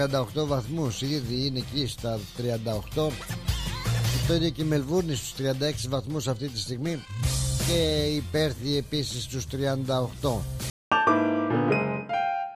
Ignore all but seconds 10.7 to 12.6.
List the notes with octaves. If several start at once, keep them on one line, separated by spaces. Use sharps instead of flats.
A5 D6 G6 F7
G#2 A#3 E4 B4 D6
A#2 D3 B3
F#1 G#3 D#7
F5 G5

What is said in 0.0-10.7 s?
38 βαθμούς. Ήδη είναι εκεί στα 38 Το ίδιο και η Μελβούρνη στους 36 βαθμούς αυτή τη στιγμή. Και η Πέρθη επίσης στους 38